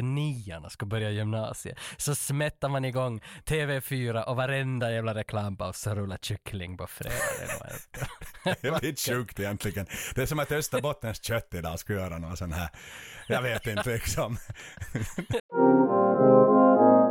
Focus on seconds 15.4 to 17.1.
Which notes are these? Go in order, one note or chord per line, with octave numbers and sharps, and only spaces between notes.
C#3 F3 C4 G4 A#4
A#2 G3 C4 F4
C3 D#3 G#3 C4
G#3 C4 F4
A#2 G#3 C4 D#4 G#4